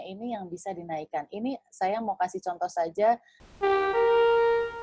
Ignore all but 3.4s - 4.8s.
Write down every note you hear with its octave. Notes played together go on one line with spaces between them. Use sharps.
G4
A#4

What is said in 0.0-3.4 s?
ini yang bisa dinaikkan. Ini saya mau kasih contoh saja